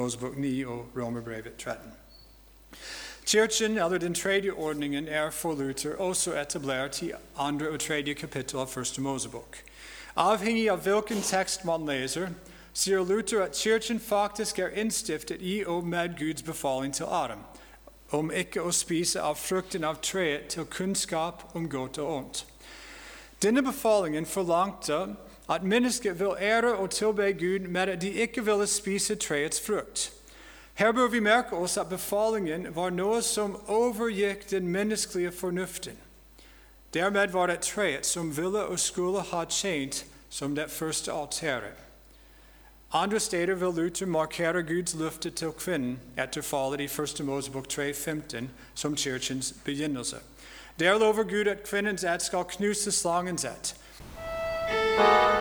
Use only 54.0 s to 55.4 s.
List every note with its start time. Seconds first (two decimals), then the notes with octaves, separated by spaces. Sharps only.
54.20 E5
54.68 A4
54.97 G#3 A#3 F#4 B4 D#5